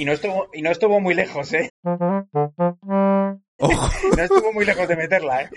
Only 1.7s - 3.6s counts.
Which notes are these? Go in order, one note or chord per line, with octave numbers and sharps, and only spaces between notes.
F3
F3
G3
D3
F3
G3